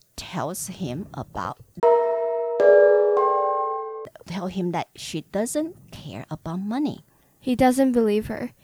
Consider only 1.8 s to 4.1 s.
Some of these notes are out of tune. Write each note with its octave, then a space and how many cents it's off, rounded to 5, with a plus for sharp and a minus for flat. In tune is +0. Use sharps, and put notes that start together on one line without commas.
A#4 +25 E5 +0 A#5 +5
G#4 +0 B4 +5 D5 +0
A4 +0 G5 +0 C6 +35